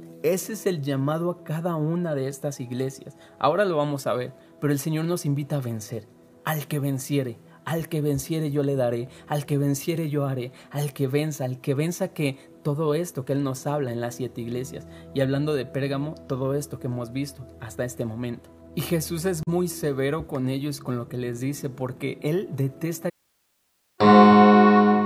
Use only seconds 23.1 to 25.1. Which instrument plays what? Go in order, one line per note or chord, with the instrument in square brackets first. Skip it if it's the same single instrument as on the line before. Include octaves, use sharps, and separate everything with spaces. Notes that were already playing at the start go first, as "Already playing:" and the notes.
[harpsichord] G#2 [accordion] F#4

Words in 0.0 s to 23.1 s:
Ese es el llamado a cada una de estas iglesias. Ahora lo vamos a ver, pero el Señor nos invita a vencer. Al que venciere, al que venciere yo le daré, al que venciere yo haré, al que venza, al que venza que todo esto que Él nos habla en las siete iglesias. Y hablando de Pérgamo, todo esto que hemos visto hasta este momento. Y Jesús es muy severo con ellos, con lo que les dice, porque Él detesta